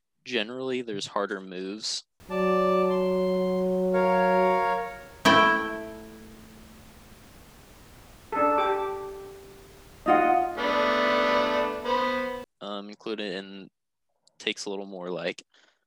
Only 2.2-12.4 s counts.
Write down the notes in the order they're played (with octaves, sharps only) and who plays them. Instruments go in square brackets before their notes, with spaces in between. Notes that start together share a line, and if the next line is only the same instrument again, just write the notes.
[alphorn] F#3 [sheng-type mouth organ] D5 A5
[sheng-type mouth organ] C6
A#4 C#5 F5
[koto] A3 E4 G5
[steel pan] D4 A4
G4 D6
[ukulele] D#4 F4 F#5 [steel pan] D#5
[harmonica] A3 B3 D4
B3 C5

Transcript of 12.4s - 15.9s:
um, included and takes a little more like